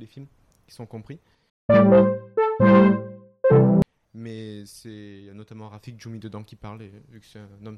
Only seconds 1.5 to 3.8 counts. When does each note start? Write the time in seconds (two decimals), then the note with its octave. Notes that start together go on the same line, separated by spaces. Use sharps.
1.69 A2 D5
1.74 G3
1.92 C5
2.37 A4
2.60 A2 G3 C5
3.44 C5
3.50 C3 E3 G3 A4